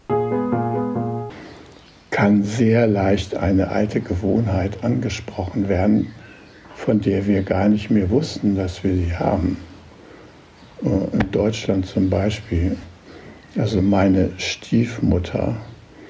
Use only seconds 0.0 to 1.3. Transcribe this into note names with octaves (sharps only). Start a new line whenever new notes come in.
A#2 G#4
G#3 B3
A#2
G#3 B3
A#2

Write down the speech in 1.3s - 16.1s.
kann sehr leicht eine alte Gewohnheit angesprochen werden, von der wir gar nicht mehr wussten, dass wir sie haben. In Deutschland zum Beispiel, also meine Stiefmutter,